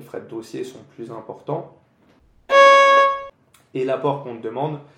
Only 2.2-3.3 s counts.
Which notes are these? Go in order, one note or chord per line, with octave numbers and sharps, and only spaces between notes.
C#5